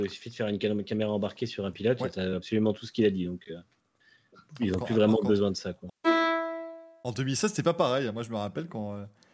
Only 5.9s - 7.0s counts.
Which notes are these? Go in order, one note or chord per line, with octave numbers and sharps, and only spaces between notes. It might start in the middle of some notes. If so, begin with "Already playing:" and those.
E4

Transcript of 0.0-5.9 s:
Il suffit de faire une cam- caméra embarquée sur un pilote, Ouais. et t'as absolument tout ce qu'il a dit. Donc, euh, ils n'ont plus vraiment besoin de ça. Quoi.